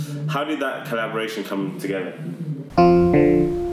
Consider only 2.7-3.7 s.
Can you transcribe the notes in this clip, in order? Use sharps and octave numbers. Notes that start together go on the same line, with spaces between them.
F2 F3 F4
D3 F3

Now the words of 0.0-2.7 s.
How did that collaboration come together?